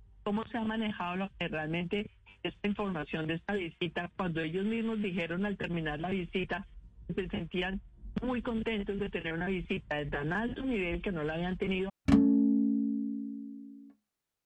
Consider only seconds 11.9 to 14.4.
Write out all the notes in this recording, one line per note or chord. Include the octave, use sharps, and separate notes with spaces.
A3 C#4